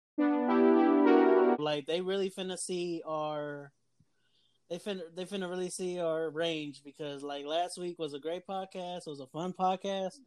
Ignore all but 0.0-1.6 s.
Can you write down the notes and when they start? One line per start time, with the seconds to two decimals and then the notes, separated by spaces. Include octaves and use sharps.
0.18 B3 D4
0.47 E4 G4
0.75 E4 G4
1.04 F#4 A#4